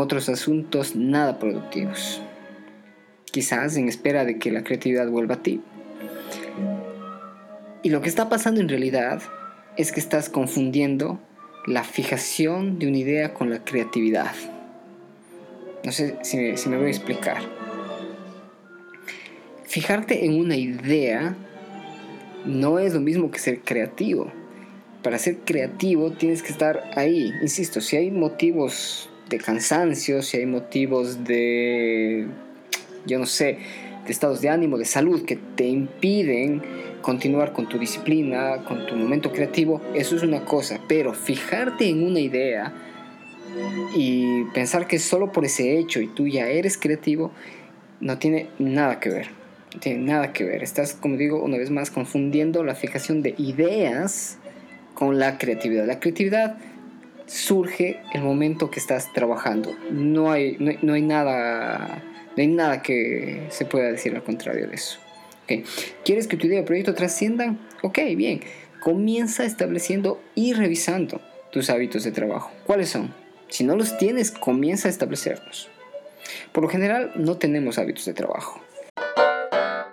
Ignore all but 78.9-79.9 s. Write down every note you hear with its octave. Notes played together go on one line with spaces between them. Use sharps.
B4 D5
C4 A#4 D5 F#5
G3 A3 B3 C#4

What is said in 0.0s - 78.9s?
otros asuntos nada productivos quizás en espera de que la creatividad vuelva a ti. Y lo que está pasando en realidad es que estás confundiendo la fijación de una idea con la creatividad. No sé si me, voy a explicar. Fijarte en una idea no es lo mismo que ser creativo. Para ser creativo tienes que estar ahí. Insisto, si hay motivos de cansancio, si hay motivos de yo no sé, de estados de ánimo, de salud que te impiden continuar con tu disciplina, con tu momento creativo, eso es una cosa, pero fijarte en una idea y pensar que solo por ese hecho y tú ya eres creativo, no tiene nada que ver. No tiene nada que ver. Estás, como digo, una vez más confundiendo la fijación de ideas con la creatividad. La creatividad surge el momento que estás trabajando. No hay, no hay nada no hay nada que se pueda decir al contrario de eso. ¿Quieres que tu idea de proyecto trasciendan? Ok, bien. Comienza estableciendo y revisando tus hábitos de trabajo. ¿Cuáles son? Si no los tienes, comienza a establecerlos. Por lo general, no tenemos hábitos de trabajo.